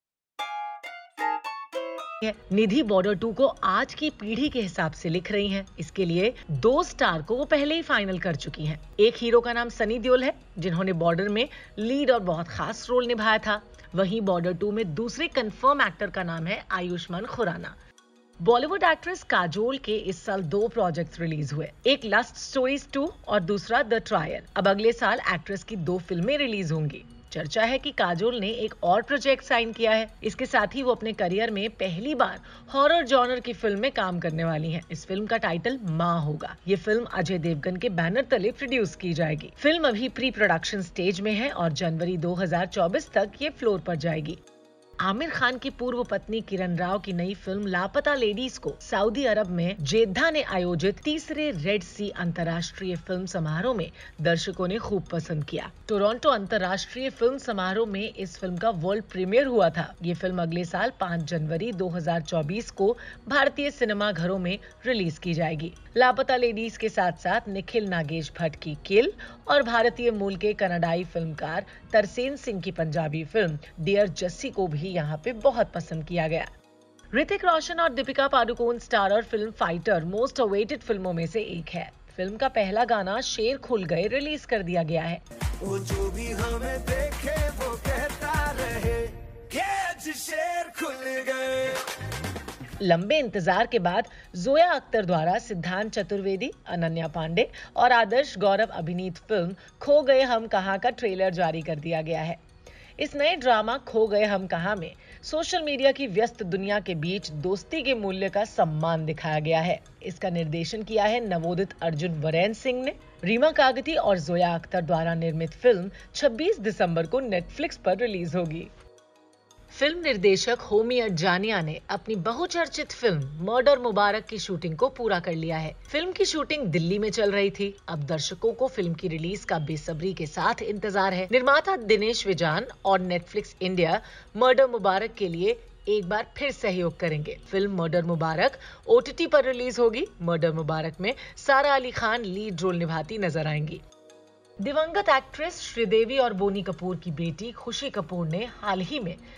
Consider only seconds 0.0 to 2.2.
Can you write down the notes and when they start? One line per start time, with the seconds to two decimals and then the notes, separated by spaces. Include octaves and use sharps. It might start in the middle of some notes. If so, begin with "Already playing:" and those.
0.39 F5 G5 G#5 D6
0.84 F5 F#5
1.18 D#4 G#4 A#4 A5
1.44 A5 C#6
1.73 E4 C5 C#5
1.98 E5 D#6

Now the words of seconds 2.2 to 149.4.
है। निधि बॉर्डर टू को आज की पीढ़ी के हिसाब से लिख रही हैं। इसके लिए दो स्टार को वो पहले ही फाइनल कर चुकी हैं। एक हीरो का नाम सनी देओल है, जिन्होंने बॉर्डर में लीड और बहुत खास रोल निभाया था। वहीं बॉर्डर टू में दूसरे कंफर्म एक्टर का नाम है आयुष्मान खुराना। बॉलीवुड एक्ट्रेस काजोल के इस साल दो प्रोजेक्ट्स रिलीज़ हुए। एक लस्ट स्टोरीज टू और दूसरा द ट्रायल अब अगले साल एक्ट्रेस की दो फ़िल्में रिलीज़ होंगी। चर्चा है कि काजोल ने एक और प्रोजेक्ट साइन किया है। इसके साथ ही वो अपने करियर में पहली बार हॉरर जॉनर की फ़िल्म में काम करने वाली है। इस फ़िल्म का टाइटल माँ होगा। ये फ़िल्म अजय देवगन के बैनर तले प्रोड्यूस की जाएगी। फ़िल्म अभी प्री प्रोडक्शन स्टेज में है और जनवरी 2024 तक ये फ्लोर पर जाएगी। आमिर खान की पूर्व पत्नी किरण राव की नई फ़िल्म लापता लेडीज़ को सऊदी अरब में जेद्दा ने आयोजित तीसरे रेड सी अंतर्राष्ट्रीय फ़िल्म समारोह में दर्शकों ने खूब पसंद किया। टोरंटो अंतर्राष्ट्रीय फ़िल्म समारोह में इस फ़िल्म का वर्ल्ड प्रीमियर हुआ था। ये फ़िल्म अगले साल 5 जनवरी 2024 को भारतीय सिनेमा घरों में रिलीज़ की जाएगी। लापता लेडीज़ के साथ साथ निखिल नागेश भट्ट की किल और भारतीय मूल के कनाडाई फिल्मकार तरसेन सिंह की पंजाबी फ़िल्म डियर जस्सी को भी यहाँ पे बहुत पसंद किया गया। ऋतिक रोशन और Deepika Padukone starrer film Fighter most awaited फ़िल्मों में से एक है। फ़िल्म का पहला गाना शेर खुल गए रिलीज़ कर दिया गया है। वो जो भी हमें देखे वो कहता रहे शेर खुल गए? लंबे इंतज़ार के बाद जोया अख्तर द्वारा सिद्धांत चतुर्वेदी अनन्या पांडे और आदर्श गौरव अभिनीत फ़िल्म खो गए हम कहा का ट्रेलर जारी कर दिया गया है। इस नए ड्रामा खो गए हम कहा में? सोशल मीडिया की व्यस्त दुनिया के बीच दोस्ती के मूल्य का सम्मान दिखाया गया है। इसका निर्देशन किया है नवोदित अर्जुन वरेन सिंह ने। रीमा कागती और जोया अख्तर द्वारा निर्मित फ़िल्म 26 दिसंबर को नेटफ्लिक्स पर रिलीज़ होगी। फ़िल्म निर्देशक होमी अडजानिया ने अपनी बहुचर्चित फ़िल्म मर्डर मुबारक की शूटिंग को पूरा कर लिया है। फ़िल्म की शूटिंग दिल्ली में चल रही थी। अब दर्शकों को फ़िल्म की रिलीज़ का बेसब्री के साथ इंतज़ार है। निर्माता दिनेश विजान और नेटफ्लिक्स इंडिया मर्डर मुबारक के लिए एक बार फिर सहयोग करेंगे। फ़िल्म मर्डर मुबारक ओटीटी पर रिलीज़ होगी। मर्डर मुबारक में सारा अली खान लीड रोल निभाती नज़र आएँगी। दिवंगत एक्ट्रेस श्रीदेवी और बोनी कपूर की बेटी खुशी कपूर ने हाल ही में